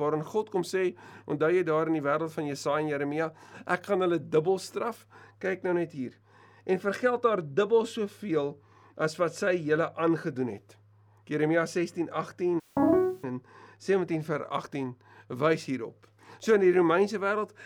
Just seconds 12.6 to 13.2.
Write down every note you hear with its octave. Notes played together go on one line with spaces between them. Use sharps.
C#4
D#4
E4
F#4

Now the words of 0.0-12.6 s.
waarin God kom sê, onthou jy daar in die wêreld van Jesaja en Jeremia, ek gaan hulle dubbel straf. Kyk nou net hier. En vergeld daar dubbel soveel as wat sy julle aangedoen het. Jeremia 16:18